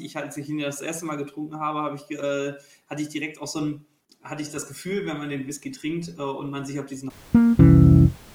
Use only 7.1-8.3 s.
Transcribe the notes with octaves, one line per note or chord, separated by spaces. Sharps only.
A#3
F1 C2 E3 C#4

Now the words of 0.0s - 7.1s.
Ich, als ich ihn das erste Mal getrunken habe, habe ich, äh, hatte ich direkt auch so ein, hatte ich das Gefühl, wenn man den Whisky trinkt äh, und man sich auf diesen